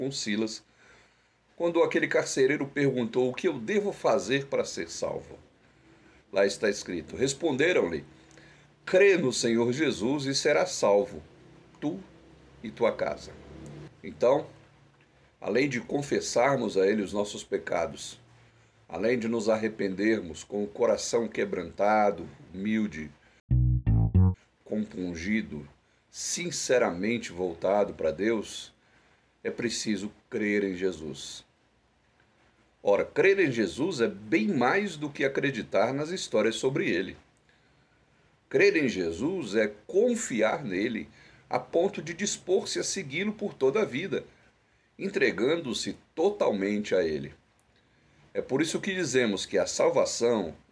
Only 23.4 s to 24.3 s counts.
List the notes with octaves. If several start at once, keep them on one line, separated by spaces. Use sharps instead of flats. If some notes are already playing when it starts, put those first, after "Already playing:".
B1
A1
F#2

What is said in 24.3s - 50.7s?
compungido, sinceramente voltado para Deus, é preciso crer em Jesus. Ora, crer em Jesus é bem mais do que acreditar nas histórias sobre ele. Crer em Jesus é confiar nele a ponto de dispor-se a segui-lo por toda a vida, entregando-se totalmente a ele. É por isso que dizemos que a salvação